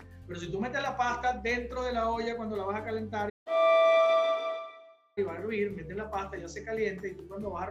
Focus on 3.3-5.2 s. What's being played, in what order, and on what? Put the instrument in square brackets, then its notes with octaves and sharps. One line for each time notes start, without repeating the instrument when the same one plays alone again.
[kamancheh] E5 D6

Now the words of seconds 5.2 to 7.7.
y va a hervir, metes la pasta, ya se caliente y tú cuando vas a